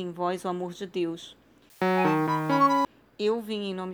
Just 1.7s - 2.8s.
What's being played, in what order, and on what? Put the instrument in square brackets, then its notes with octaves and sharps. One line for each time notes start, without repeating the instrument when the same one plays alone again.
[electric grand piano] F#3
[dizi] G#5
[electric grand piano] D#3 [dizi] A5
[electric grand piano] D#3 [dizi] B5
[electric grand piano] C#4 [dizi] B5
[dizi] C#6
B5